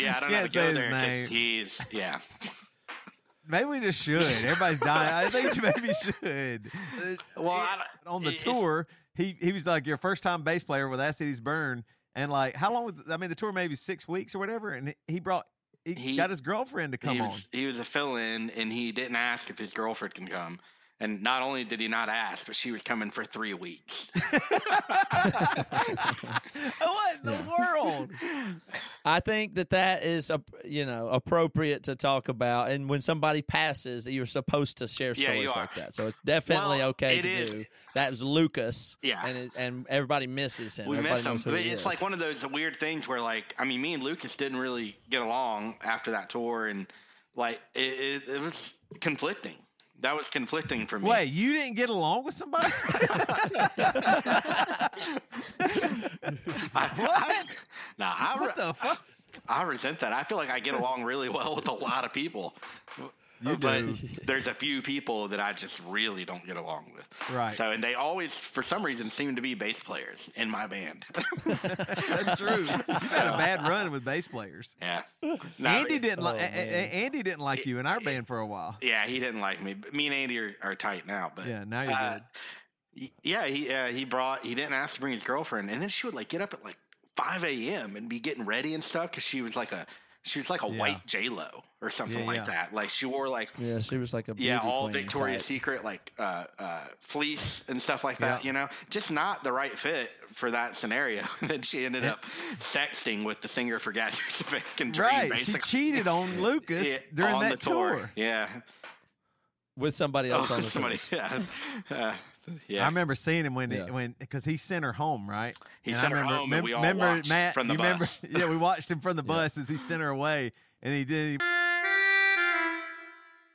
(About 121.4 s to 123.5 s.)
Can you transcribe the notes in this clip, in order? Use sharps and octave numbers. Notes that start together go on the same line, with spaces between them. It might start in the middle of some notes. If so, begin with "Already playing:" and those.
Already playing: F4
G4
F4
E4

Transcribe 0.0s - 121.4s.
Yeah, I don't know to Can't go his there name. because he's yeah. Maybe we just should. Everybody's dying. I think you maybe should. Uh, well, I don't- on the if- tour, he he was like your first time bass player with As Cities Burn, and like how long? Was, I mean, the tour maybe six weeks or whatever, and he brought he, He- got his girlfriend to come he on. He was a fill-in, and he didn't ask if his girlfriend can come. And not only did he not ask, but she was coming for three weeks. what in the world? I think that that is, a, you know, appropriate to talk about. And when somebody passes, you're supposed to share Yeah, stories are. like that. So it's definitely Well, okay it to is- do. That was Lucas. Yeah. and it, and everybody misses him. we everybody miss him, but it's is. like one of those weird things where, like, I mean, me and Lucas didn't really get along after that tour, and like it, it, it was conflicting. That was conflicting for me. Wait, you didn't get along with somebody? what? Nah, I, What the fuck? I resent that. I feel like I get along really well with a lot of people. You but there's a few people that I just really don't get along with. Right. So, and they always, for some reason, seem to be bass players in my band. That's true. You've had a bad run with bass players. yeah. No, Andy didn't Oh, like man. Andy didn't like you in our band for a while. Yeah, he didn't like me. Me and Andy are, are tight now. But Yeah, now you're uh, good. Yeah, he uh, he brought he didn't ask to bring his girlfriend, and then she would like get up at like five a.m. and be getting ready and stuff because she was like a she was like a Yeah. white J Lo or something Yeah, like yeah. that. Like she wore like yeah, she was like a yeah, all Victoria's type. Secret like uh, uh, fleece and stuff like that. Yeah. You know, just not the right fit for that scenario. and then she ended up sexting with the singer for Gatsby's American Dream. Right. She cheated on Lucas Yeah, during on that the tour. tour. Yeah. with somebody else Oh, on the somebody, tour. yeah. Uh, Yeah. I remember seeing him when Yeah. when because he sent her home, right? He And sent I her remember, home and we all remember watched Matt, from the you remember, bus. yeah, we watched him from the bus as he sent her away, and he did.